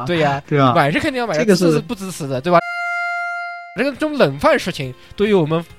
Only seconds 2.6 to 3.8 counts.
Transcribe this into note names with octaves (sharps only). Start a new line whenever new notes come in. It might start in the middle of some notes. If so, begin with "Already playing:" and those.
Already playing: F5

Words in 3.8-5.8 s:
这个这种冷饭事情，对于我们